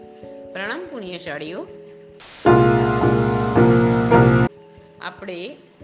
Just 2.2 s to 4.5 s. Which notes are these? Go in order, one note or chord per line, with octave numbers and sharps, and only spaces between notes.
C2 A#2 G#3 F4
C2 A#2 G#3
C2 A#2 F3 A#3
C2 A#2 F3 A#3 A#4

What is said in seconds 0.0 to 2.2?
પ્રણામ પુણ્યશાળીઓ